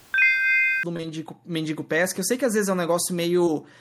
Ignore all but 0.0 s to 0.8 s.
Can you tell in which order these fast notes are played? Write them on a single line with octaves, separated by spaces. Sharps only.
G6 D#7 C7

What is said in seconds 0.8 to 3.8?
do mendigo, mendigo pés, que eu sei que às vezes é um negócio meio.